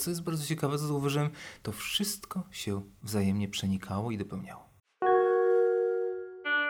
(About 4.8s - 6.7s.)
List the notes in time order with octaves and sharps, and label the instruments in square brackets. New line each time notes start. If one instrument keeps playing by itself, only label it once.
[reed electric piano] F#4 G#6 [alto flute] A#4
[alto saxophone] D4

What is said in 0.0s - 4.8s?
co jest bardzo ciekawe, co zauważyłem, to wszystko się wzajemnie przenikało i dopełniało.